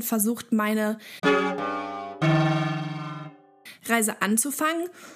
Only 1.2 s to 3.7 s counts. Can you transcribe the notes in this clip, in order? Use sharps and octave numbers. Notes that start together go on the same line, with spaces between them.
F#3 C#4 G#4
G2
D3